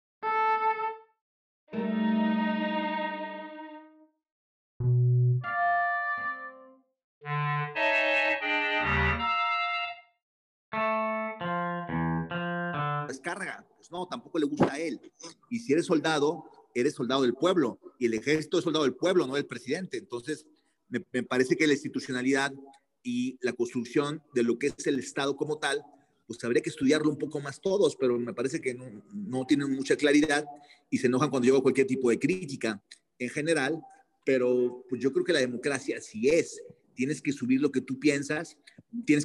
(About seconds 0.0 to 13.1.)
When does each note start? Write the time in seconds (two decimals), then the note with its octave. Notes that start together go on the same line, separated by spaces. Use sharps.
0.23 A4
1.73 G3 A3 D#4 A#4
4.80 B2
5.44 D5 F5
6.17 C4
7.24 D3
7.75 D#4 C#5 D#5 E5 G#5 A5
8.41 D4 G#4 D#5 G5
8.81 D#2 C#3 G3 G4 D#6 A#6
9.19 F5 A#5 E6
10.73 A3
11.41 F3
11.89 E2
12.31 F3
12.74 D3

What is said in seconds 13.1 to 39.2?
Escárraga. Pues no, tampoco le gusta a él. Y si eres soldado, eres soldado del pueblo, y el ejército es soldado del pueblo, no del presidente. Entonces, me, me parece que la institucionalidad y la construcción de lo que es el Estado como tal, pues habría que estudiarlo un poco más todos, pero me parece que no, no tienen mucha claridad y se enojan cuando yo cualquier tipo de crítica en general, pero pues yo creo que la democracia así es. Tienes que subir lo que tú piensas, tienes